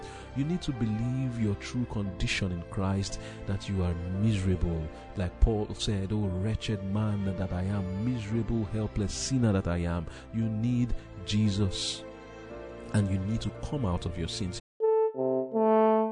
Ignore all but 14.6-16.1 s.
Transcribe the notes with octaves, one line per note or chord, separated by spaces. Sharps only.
A4
C3
A3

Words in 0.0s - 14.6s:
You need to believe your true condition in Christ that you are miserable. Like Paul said, Oh, wretched man that I am, miserable, helpless sinner that I am. You need Jesus. And you need to come out of your sins.